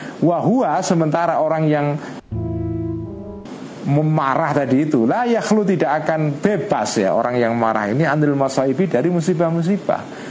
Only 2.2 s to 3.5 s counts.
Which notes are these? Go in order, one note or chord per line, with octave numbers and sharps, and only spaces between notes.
E2 A2 E4 F4
G3 G#3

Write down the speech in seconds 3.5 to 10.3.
memarah tadi itu lah yakhlu tidak akan bebas ya orang yang marah ini andil masaibi dari musibah-musibah.